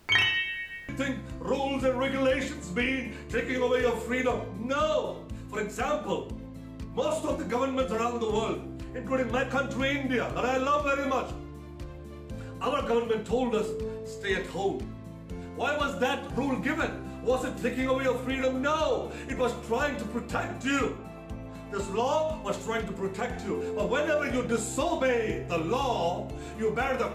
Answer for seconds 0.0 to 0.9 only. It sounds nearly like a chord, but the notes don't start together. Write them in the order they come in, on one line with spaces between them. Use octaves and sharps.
C#7 G7 A#6 E7 F#7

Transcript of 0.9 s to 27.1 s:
think rules and regulations mean taking away your freedom. No. For example, most of the governments around the world, including my country, India, that I love very much, our government told us stay at home. Why was that rule given? Was it taking away your freedom? No. It was trying to protect you. This law was trying to protect you. But whenever you disobey the law, you bear the